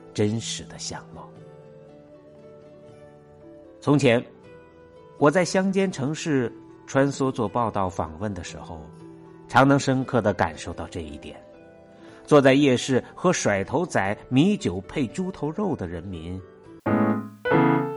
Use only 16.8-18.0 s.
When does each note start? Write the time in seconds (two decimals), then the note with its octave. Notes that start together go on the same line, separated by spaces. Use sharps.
16.86 A2 G#3 B3 C#4
17.45 B4
17.50 C#3 E3 B3 A4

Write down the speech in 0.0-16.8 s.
真实的相貌。从前，我在乡间城市穿梭做报道访问的时候，常能深刻的感受到这一点。坐在夜市喝甩头仔米酒配猪头肉的人民，